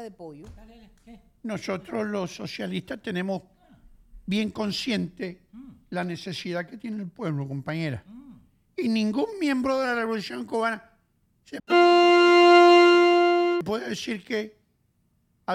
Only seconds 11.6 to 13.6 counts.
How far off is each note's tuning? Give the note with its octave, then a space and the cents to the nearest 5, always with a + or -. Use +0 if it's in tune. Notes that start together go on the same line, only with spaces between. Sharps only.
F4 +0 F5 +0